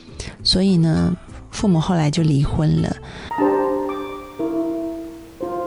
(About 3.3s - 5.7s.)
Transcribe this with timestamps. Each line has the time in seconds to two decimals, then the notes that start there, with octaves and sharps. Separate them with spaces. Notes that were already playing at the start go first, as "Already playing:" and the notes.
3.31 A#5
3.38 D4 G4 C5 A5
3.89 D6
4.39 E4 A#4
5.41 F4 C5